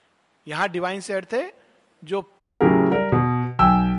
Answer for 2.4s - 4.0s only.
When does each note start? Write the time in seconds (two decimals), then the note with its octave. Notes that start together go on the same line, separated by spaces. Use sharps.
2.61 A2 C#3 F#3 G4 G#4 A#4
2.91 G3 A#4
3.12 B2
3.59 B1 G5 G#5 E6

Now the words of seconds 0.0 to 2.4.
यहाँ डिवाइन से अर्थ है, जो